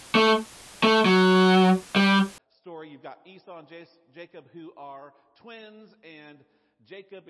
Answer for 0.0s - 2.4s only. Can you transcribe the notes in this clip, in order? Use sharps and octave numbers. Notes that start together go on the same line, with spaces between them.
A3
A3
F#3
G3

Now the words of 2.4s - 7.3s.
story, you've got Esau and Jacob who are twins and Jacob